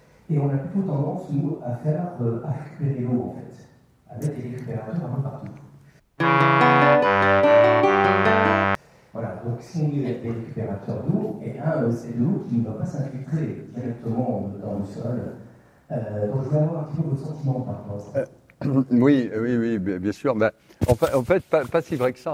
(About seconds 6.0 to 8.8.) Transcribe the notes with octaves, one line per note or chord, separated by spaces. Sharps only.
C#3 E3
E3
B3
D4
G2 B4
G3
A2 D4
F#4
G2 G4
F#3
A3
E4